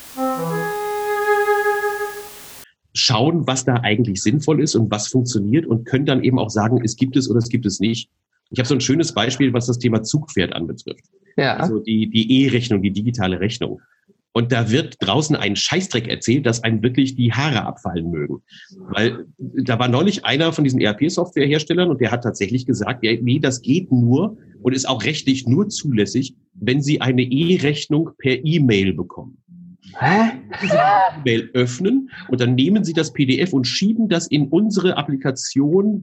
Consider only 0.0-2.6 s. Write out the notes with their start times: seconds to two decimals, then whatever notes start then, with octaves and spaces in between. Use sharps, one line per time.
0.16 C4
0.37 E3
0.51 G#4